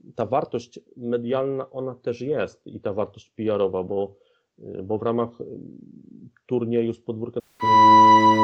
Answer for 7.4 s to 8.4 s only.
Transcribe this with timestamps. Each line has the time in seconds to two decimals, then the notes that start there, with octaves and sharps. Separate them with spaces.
7.63 A2 B5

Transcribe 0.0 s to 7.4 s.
ta wartość medialna, ona też jest i ta wartość PR-owa, bo, y, bo w ramach turnieju z podwórka